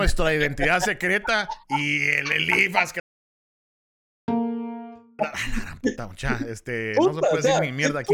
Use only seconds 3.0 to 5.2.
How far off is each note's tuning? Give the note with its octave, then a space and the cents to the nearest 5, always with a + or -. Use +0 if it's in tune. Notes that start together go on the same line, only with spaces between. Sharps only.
A#3 +0 A4 +0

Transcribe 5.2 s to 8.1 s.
¡Ah, puta, mucha! Este, no se puede o sea, decir ni mierda aquí.